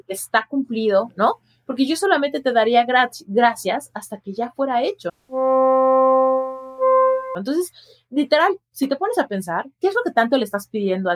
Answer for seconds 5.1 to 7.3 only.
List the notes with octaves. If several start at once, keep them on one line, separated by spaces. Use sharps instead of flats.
C4
C5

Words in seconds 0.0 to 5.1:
que está cumplido, ¿no? Porque yo solamente te daría gracias hasta que ya fuera hecho.